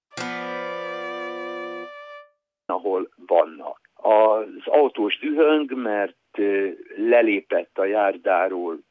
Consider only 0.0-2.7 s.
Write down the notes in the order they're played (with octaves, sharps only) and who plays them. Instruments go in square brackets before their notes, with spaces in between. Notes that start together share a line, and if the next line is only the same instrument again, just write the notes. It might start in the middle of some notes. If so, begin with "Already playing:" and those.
[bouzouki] F3 B3 [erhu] D5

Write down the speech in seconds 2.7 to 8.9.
ahol vannak. Az autós dühöng, mert lelépett a járdáról